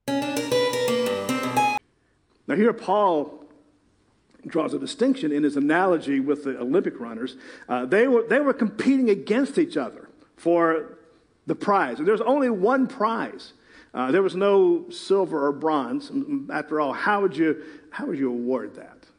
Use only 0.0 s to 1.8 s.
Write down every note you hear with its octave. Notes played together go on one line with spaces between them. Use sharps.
C#4
D4
A#4
B4
A#4
A#3
G2
C4
B2
G#5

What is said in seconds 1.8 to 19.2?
Now, here Paul draws a distinction in his analogy with the Olympic runners. Uh, they, were, they were competing against each other for the prize. And there's only one prize. Uh, there was no silver or bronze. After all, how would you, how would you award that?